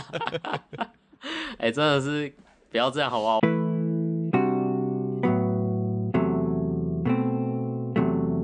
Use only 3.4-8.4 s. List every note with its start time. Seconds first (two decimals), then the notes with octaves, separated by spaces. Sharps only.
3.43 E3 A3 E4 B4
4.33 C3 G3 D4 F#4
5.23 A2 F#3 B3
6.14 E2 C3 F#3 A3
7.05 B2 A3 C4
7.96 E2 C3 F#3 A3